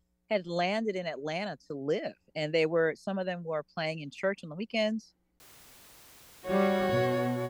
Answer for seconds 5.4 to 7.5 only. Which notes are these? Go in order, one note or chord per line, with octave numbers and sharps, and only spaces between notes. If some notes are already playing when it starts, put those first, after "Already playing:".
G3 F#4 C#5
B2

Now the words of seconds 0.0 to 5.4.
had landed in Atlanta to live. And they were, some of them were playing in church on the weekends